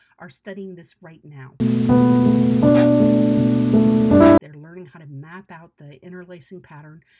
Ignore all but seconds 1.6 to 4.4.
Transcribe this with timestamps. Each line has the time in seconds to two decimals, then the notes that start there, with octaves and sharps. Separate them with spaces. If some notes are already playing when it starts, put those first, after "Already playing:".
Already playing: B2 A3
1.89 B2 B3
2.26 A3
2.63 B2 D4
3.00 A3
3.37 B2
3.73 A3
4.11 G2 D4
4.20 E4